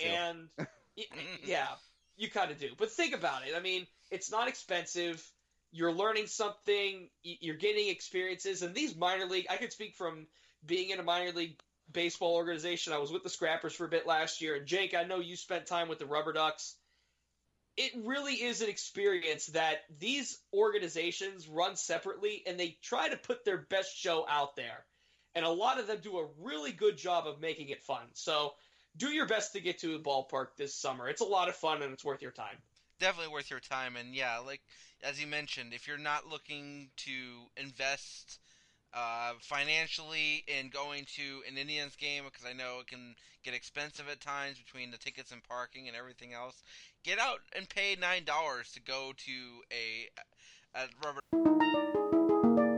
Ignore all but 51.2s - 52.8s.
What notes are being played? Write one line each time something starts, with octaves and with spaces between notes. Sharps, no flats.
E4
D#4
A#5
D5
G#4
E4
G#4
A#3
D5